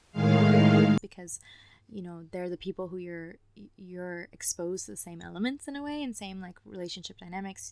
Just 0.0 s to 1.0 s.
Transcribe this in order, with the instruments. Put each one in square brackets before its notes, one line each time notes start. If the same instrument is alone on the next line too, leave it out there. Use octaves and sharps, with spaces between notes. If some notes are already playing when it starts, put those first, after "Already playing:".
[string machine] A2 D#3 G#3 F5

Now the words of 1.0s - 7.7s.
Because you know they're the people who you're you're exposed to the same elements in a way and same like relationship dynamics.